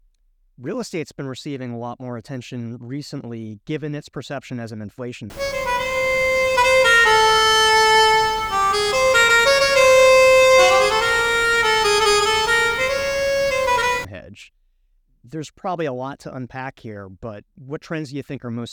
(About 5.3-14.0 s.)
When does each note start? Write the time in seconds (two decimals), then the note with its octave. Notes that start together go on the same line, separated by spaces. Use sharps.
5.38 C#5
5.53 C5
5.66 B4
5.79 C5
6.57 B4
6.64 C5
6.84 A#4
7.06 A4
8.51 G4
8.72 G#4
8.92 C5
9.14 A#4
9.29 A#4
9.45 C#5
9.60 C#5
9.76 C5
10.58 F#4
10.70 G4
10.80 G#4
10.91 A4
11.01 A#4
11.63 A4
11.84 G#4
12.00 A4
12.05 G#4
12.21 G#4
12.26 A4
12.47 A#4
12.79 C5
12.89 C#5
13.51 C5
13.67 B4
13.77 A#4
13.82 B4